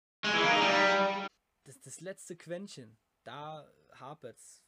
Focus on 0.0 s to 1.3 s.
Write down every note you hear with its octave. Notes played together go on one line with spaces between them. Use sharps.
G#3
E3
A#3
D#4
G3